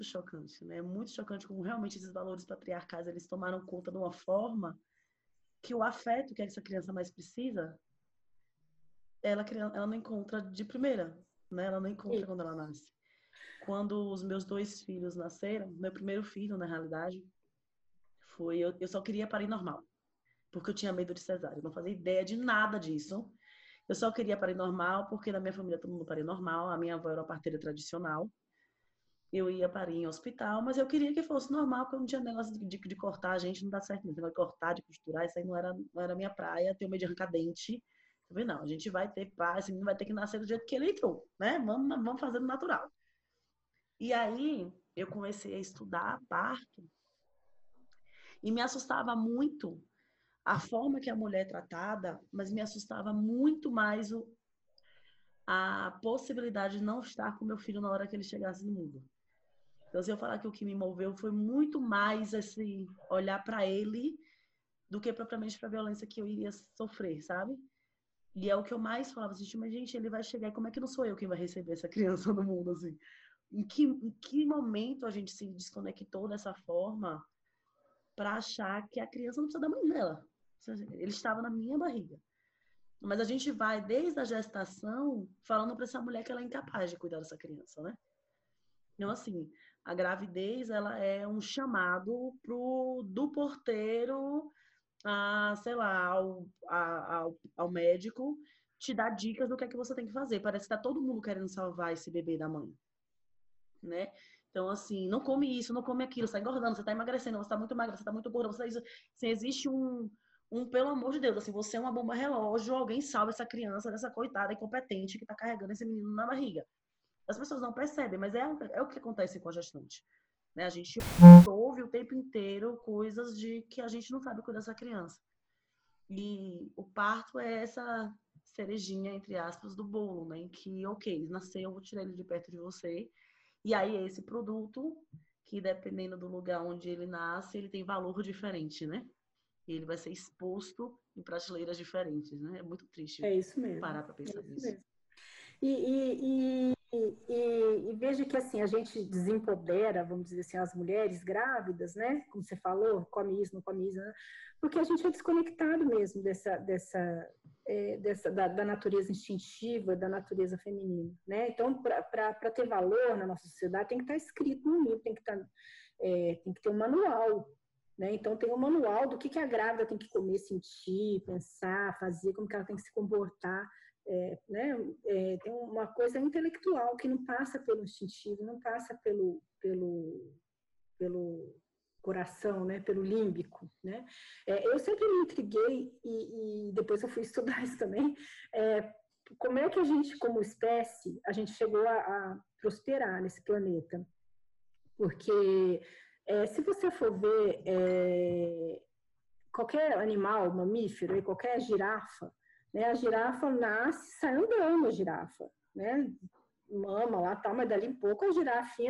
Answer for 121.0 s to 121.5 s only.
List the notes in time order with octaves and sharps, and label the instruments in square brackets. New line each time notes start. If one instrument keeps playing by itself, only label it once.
[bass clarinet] F3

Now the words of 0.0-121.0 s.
chocante, né? É muito chocante como realmente esses valores patriarcais eles tomaram conta de uma forma que o afeto que essa criança mais precisa ela, ela não encontra de primeira, né? Ela não encontra Sim. quando ela nasce. Quando os meus dois filhos nasceram, meu primeiro filho, na realidade, foi eu, eu só queria parir normal, porque eu tinha medo de cesárea. Eu não fazia ideia de nada disso. Eu só queria parir normal, porque na minha família todo mundo paria normal. A minha avó era uma parteira tradicional. Eu ia parir em hospital, mas eu queria que fosse normal, porque eu não tinha negócio de, de, de cortar a gente, não dá certo. Não. de cortar, de costurar, isso aí não era, não era minha praia. Tenho medo de arrancar dente falei, não, a gente vai ter paz, esse menino vai ter que nascer do jeito que ele entrou, né? Vamos, vamos fazendo natural. E aí eu comecei a estudar parto e me assustava muito a forma que a mulher é tratada, mas me assustava muito mais o, a possibilidade de não estar com meu filho na hora que ele chegasse no mundo. Então, se eu falar que o que me moveu foi muito mais esse olhar para ele do que propriamente para a violência que eu iria sofrer, sabe? E é o que eu mais falava assim, mas gente, ele vai chegar e como é que não sou eu quem vai receber essa criança no mundo, assim? Em que, em que momento a gente se desconectou dessa forma para achar que a criança não precisa da mãe dela? Ele estava na minha barriga. Mas a gente vai desde a gestação falando para essa mulher que ela é incapaz de cuidar dessa criança, né? Então, assim, a gravidez, ela é um chamado pro, do porteiro a, sei lá, ao, a, ao, ao médico te dar dicas do que é que você tem que fazer. Parece que tá todo mundo querendo salvar esse bebê da mãe, né? Então, assim, não come isso, não come aquilo, você tá engordando, você tá emagrecendo, você tá muito magra, você tá muito gorda, você tá isso. Assim, existe um, um, pelo amor de Deus, assim, você é uma bomba relógio, alguém salva essa criança dessa coitada incompetente que tá carregando esse menino na barriga. As pessoas não percebem, mas é, é o que acontece com a gestante. Né? A gente